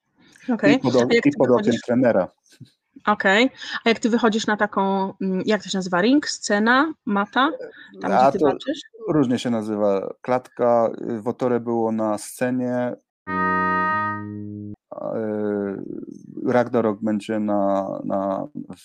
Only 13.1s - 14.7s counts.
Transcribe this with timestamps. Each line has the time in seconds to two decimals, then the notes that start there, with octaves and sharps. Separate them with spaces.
13.28 F#2 D#4
13.90 G#2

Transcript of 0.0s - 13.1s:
Okay. I pod, i pod okiem trenera. Okej. Okay. A jak ty wychodzisz na taką, mm, jak to się nazywa, ring, scena, mata, tam A gdzie ty walczysz? Różnie się nazywa. Klatka, y, Wotore było na scenie,